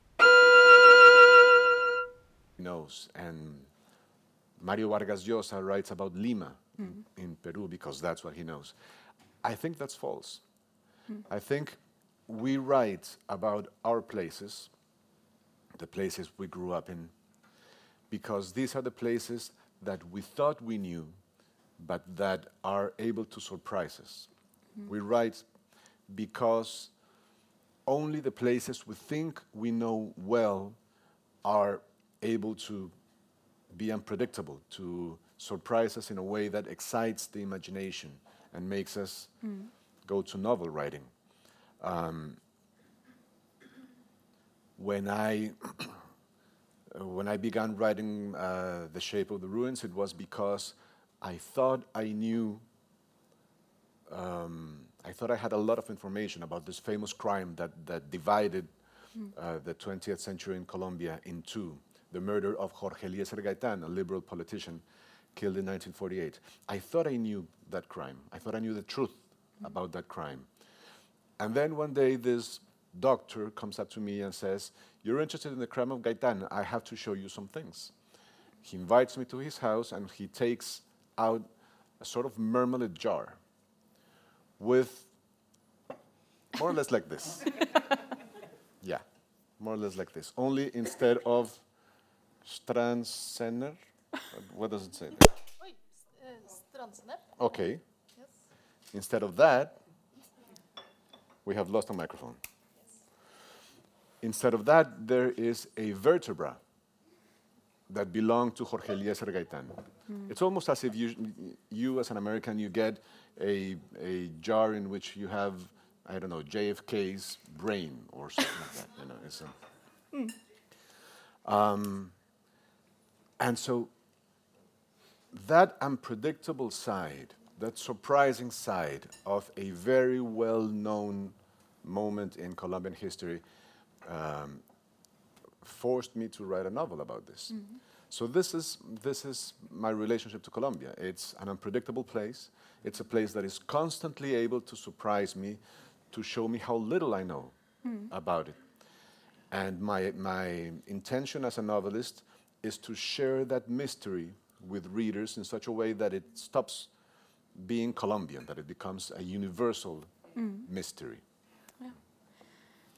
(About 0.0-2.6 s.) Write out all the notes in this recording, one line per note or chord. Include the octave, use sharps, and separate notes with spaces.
B4 F6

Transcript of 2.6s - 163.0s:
knows, and Mario Vargas Llosa writes about Lima mm-hmm. in Peru because that's what he knows. I think that's false. Hmm. I think we write about our places, the places we grew up in, because these are the places that we thought we knew, but that are able to surprise us. Hmm. We write because only the places we think we know well are able to be unpredictable, to surprise us in a way that excites the imagination and makes us go to novel writing. Um, when I when I began writing uh, The Shape of the Ruins, it was because I thought I knew. Um, I thought I had a lot of information about this famous crime that, that divided uh, the 20th century in Colombia in two the murder of Jorge Eliecer Gaitan, a liberal politician killed in 1948. I thought I knew that crime. I thought I knew the truth about that crime. And then one day, this doctor comes up to me and says, You're interested in the crime of Gaitan. I have to show you some things. He invites me to his house and he takes out a sort of marmalade jar with more or less like this. yeah, more or less like this. Only instead of Strandsenner, what does it say there? Uh. Okay. Yes. Instead of that, we have lost a microphone. Instead of that, there is a vertebra that belonged to Jorge Eliecer Gaitan. It's almost as if you, you, as an American, you get a, a jar in which you have, I don't know, JFK's brain or something like that. You know, it's a, um, and so that unpredictable side, that surprising side of a very well known moment in Colombian history um, forced me to write a novel about this. So this is, this is my relationship to Colombia. It's an unpredictable place. It's a place that is constantly able to surprise me, to show me how little I know about it. And my, my intention as a novelist is to share that mystery with readers in such a way that it stops being Colombian, that it becomes a universal mystery. Yeah. I